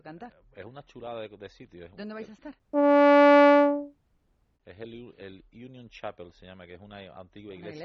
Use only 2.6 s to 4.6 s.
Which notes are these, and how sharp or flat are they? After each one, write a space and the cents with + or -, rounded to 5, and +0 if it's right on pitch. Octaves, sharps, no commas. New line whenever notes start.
D4 -35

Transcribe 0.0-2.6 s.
cantar. Es una chulada de, de sitio. ¿Dónde vais a estar?